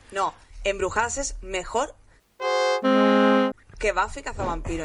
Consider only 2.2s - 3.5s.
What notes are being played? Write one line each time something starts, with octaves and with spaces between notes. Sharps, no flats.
F#4 G#4 C5
G#3 C4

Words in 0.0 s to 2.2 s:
No, Embrujadas es mejor